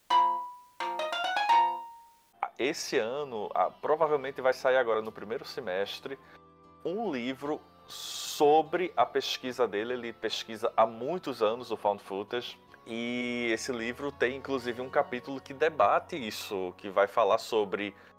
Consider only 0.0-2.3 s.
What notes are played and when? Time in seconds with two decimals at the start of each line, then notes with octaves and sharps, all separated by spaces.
0.10 F3 A#3 B5
0.80 F3 A#3
0.99 D#5
1.12 F5
1.24 F#5
1.36 G#5
1.49 F3 B3 A#5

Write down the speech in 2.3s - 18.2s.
esse ano, provavelmente vai sair agora no primeiro semestre, um livro sobre a pesquisa dele. Ele pesquisa há muitos anos o found footage e esse livro tem inclusive um capítulo que debate isso, que vai falar sobre